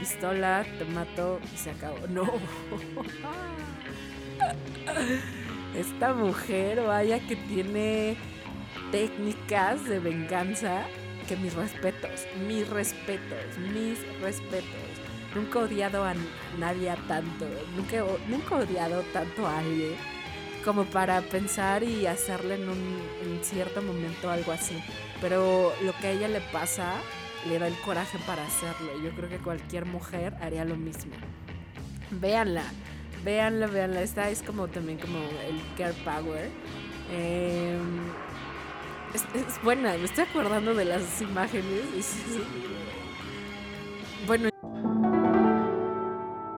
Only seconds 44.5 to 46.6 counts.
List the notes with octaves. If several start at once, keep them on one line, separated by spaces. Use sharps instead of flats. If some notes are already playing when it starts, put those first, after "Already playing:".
Already playing: G4
A1
A2 F#3 A3
A1 F#4
E4
A2 F#3 A3 F#4
G4
A4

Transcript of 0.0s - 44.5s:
pistola, te mato y se acabó. No. Esta mujer, vaya que tiene técnicas de venganza que mis respetos, mis respetos, mis respetos. Nunca he odiado a nadie tanto, nunca, nunca he odiado tanto a alguien como para pensar y hacerle en un en cierto momento algo así. Pero lo que a ella le pasa le da el coraje para hacerlo. Yo creo que cualquier mujer haría lo mismo. Véanla, véanla, véanla. Esta es como también como el Care Power. Eh, es, buena, me estoy acordando de las imágenes. Bueno,